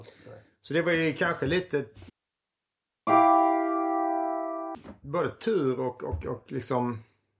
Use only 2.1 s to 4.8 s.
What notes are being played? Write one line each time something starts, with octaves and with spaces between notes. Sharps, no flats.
E4 G4 F5 D6